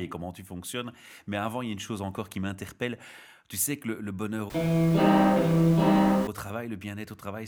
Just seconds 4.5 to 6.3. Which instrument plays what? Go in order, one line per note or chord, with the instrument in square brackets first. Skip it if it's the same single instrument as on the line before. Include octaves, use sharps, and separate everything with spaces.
[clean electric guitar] E3
G3 C4 D#4
E3
G3 C4 D#4